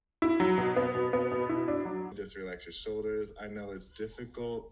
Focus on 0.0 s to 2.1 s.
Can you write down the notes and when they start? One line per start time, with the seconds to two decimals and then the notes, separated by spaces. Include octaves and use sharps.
0.22 E4
0.40 F#3
0.58 B2
0.76 B3
0.95 B2
1.13 B3
1.32 B2
1.49 E4
1.68 D4
1.85 F#3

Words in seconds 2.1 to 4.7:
just relax your shoulders. I know it's difficult